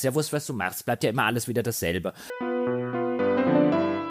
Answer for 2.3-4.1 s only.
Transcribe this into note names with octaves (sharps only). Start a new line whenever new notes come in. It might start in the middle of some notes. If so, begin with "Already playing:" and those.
Already playing: B4
B3 F4
B2
B3 F4
G2 B3 B4
C4 C5
D3 F3 B3
D4 D5
G2 E4 E5